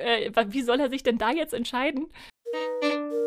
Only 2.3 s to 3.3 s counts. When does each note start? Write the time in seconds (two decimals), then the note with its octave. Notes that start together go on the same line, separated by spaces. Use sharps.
2.46 A#4
2.53 D#4 B4
2.82 D4
3.11 A#4